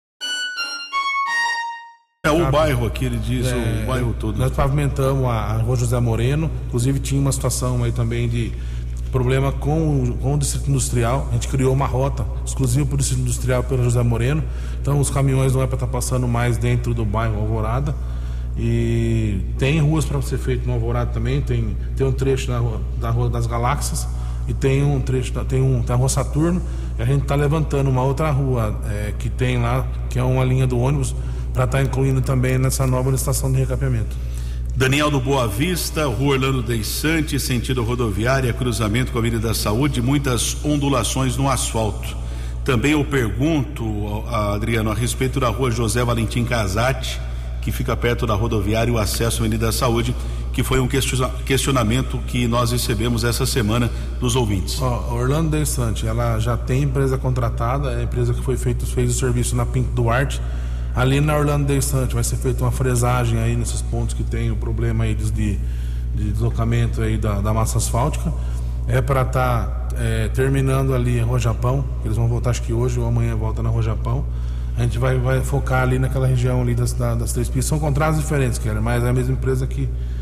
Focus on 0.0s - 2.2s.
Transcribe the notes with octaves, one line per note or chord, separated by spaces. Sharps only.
F#6
F6
C#6
A#5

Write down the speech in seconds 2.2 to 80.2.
É recap. o bairro aqui, ele diz, é... o bairro todo. Nós pavimentamos a, a Rua José Moreno, inclusive tinha uma situação aí também de problema com, com o Distrito Industrial. A gente criou uma rota exclusiva para o Distrito Industrial pelo José Moreno. Então os caminhões não é para estar tá passando mais dentro do bairro Alvorada. E tem ruas para ser feito no Alvorada também, tem, tem um trecho da rua, da rua das Galáxias e tem um trecho, da, tem, um, tem a rua Saturno, e a gente está levantando uma outra rua é, que tem lá, que é uma linha do ônibus, para estar tá incluindo também nessa nova estação de recapeamento. Daniel do Boa Vista, Rua Orlando Deixante, sentido rodoviária, cruzamento com a Avenida da Saúde, muitas ondulações no asfalto. Também eu pergunto, Adriano, a respeito da rua José Valentim Casati, que fica perto da rodoviária o acesso à Avenida da Saúde, que foi um questionamento que nós recebemos essa semana dos ouvintes. Oh, Orlando Desante, ela já tem empresa contratada, é a empresa que foi feito, fez o serviço na Pinto Duarte. Ali na Orlando Desante vai ser feita uma fresagem aí nesses pontos que tem o problema aí de, de deslocamento aí da, da massa asfáltica. É para estar tá é, terminando ali em Rua Japão, eles vão voltar acho que hoje ou amanhã volta na Rua Japão. A gente vai, vai focar ali naquela região ali das, das três pistas. São contratos diferentes, que mas é a mesma empresa que,